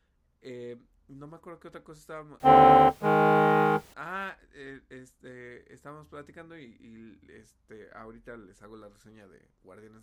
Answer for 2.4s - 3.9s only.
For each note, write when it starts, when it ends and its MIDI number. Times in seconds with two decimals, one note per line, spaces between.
2.44 2.88 39
2.44 2.88 50
2.44 2.88 60
3.03 3.76 51
3.03 3.76 56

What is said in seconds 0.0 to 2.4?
Eh, no me acuerdo qué otra cosa estábamos.